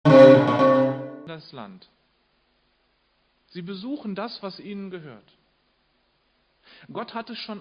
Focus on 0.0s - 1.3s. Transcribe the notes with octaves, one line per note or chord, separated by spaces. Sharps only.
D3
C3
A#2
A#2
C3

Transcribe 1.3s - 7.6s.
das Land. Sie besuchen das, was ihnen gehört. Gott hat es schon